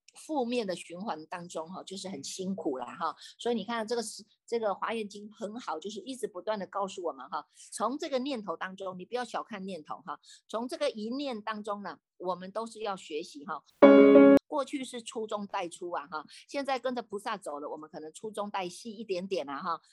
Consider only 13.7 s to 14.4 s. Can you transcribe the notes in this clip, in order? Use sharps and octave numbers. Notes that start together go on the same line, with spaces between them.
G#3 C#4 C#5
G#3
C#4